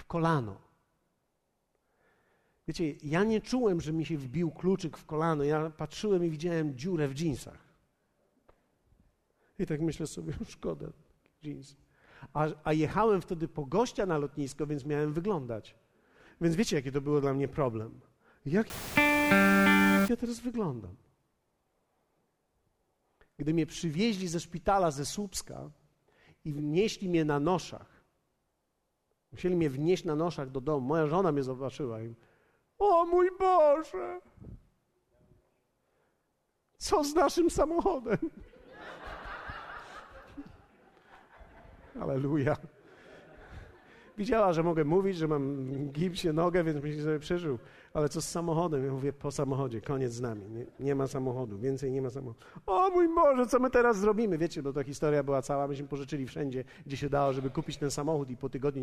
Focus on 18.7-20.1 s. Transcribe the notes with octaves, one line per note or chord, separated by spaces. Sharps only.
D4
G3
D4